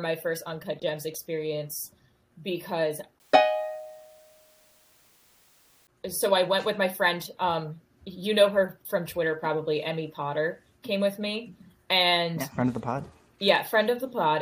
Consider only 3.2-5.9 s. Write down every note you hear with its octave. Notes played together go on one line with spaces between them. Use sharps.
D#5 F#5 G#5